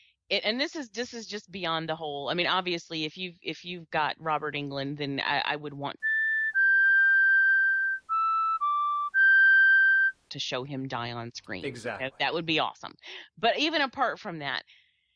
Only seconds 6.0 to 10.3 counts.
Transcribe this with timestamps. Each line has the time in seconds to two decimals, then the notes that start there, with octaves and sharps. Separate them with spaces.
6.03 A6
6.54 G6
8.09 E6
8.61 D6
9.13 G6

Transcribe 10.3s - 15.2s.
to show him die on screen. Exactly. That, that would be awesome. But even apart from that,